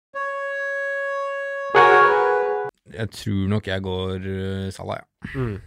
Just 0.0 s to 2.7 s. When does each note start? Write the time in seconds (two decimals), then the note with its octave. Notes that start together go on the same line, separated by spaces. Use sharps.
0.15 C#5
1.75 F#4 G#4 A#4 C#5 F#5 G#5
2.01 B4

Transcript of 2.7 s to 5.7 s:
Jeg tror nok jeg går uh, Salah, ja. Mm.